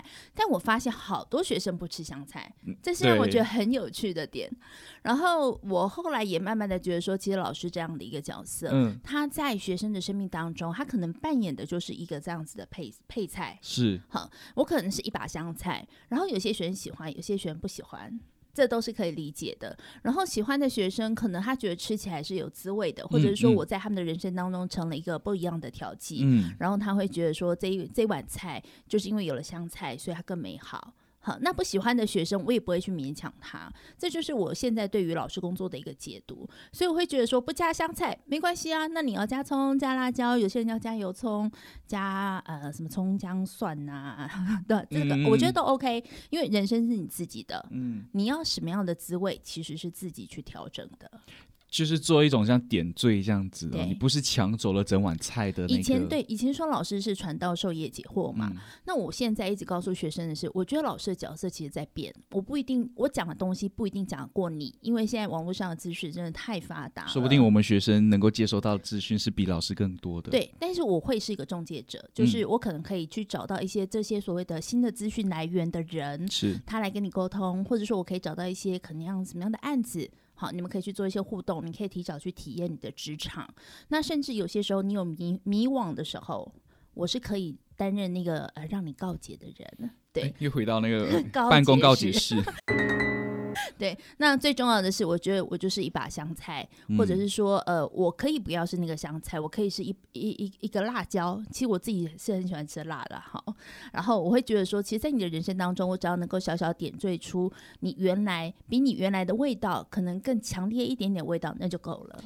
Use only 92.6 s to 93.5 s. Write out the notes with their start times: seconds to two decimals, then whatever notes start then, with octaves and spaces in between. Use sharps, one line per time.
92.68 B2 G#3 C#4 B6
92.79 A#6
92.89 A#6
93.00 B6